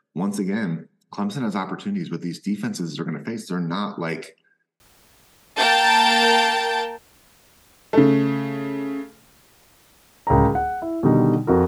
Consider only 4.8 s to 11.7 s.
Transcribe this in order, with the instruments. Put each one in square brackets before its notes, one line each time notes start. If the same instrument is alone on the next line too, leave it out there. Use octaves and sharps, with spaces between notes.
[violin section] A#3 A#4 G5 A5 G6 A6
[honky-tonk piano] C#3 A3
[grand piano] D1 C#2 A#4 G5 A#5
F#5
E4
B2 D3 D#3 G3 D#4
F2 F#4 A#4